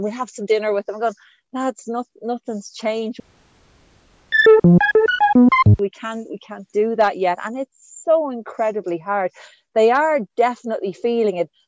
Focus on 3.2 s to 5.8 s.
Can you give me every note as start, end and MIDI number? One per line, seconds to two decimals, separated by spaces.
4.32 4.45 93
4.46 4.59 69
4.64 4.77 53
4.81 4.91 80
4.95 5.05 69
5.08 5.18 90
5.20 5.32 80
5.35 5.48 59
5.52 5.62 84
5.66 5.74 44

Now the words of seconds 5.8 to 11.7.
We can't, we can't do that yet. And it's so incredibly hard. They are definitely feeling it,